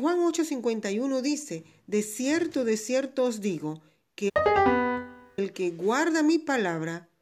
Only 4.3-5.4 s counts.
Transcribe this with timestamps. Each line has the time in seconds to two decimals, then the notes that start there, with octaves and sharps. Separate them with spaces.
4.36 D#5
4.46 G#4
4.56 G4
4.66 B3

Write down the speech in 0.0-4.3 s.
Juan 8:51 dice, de cierto, de cierto os digo, que